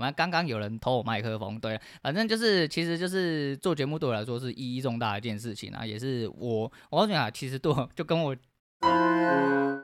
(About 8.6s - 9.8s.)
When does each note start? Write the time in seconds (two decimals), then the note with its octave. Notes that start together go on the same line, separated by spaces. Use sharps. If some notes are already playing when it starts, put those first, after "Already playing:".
8.83 F3 E4 F4 C5 B5 F#6
9.27 C#3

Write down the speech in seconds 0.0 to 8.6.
那刚刚有人偷我麦克风，对，反正就是，其实就是做节目对我来说是意义重大的一件事情啊，也是我，我告诉你啊，其实对我，就跟我，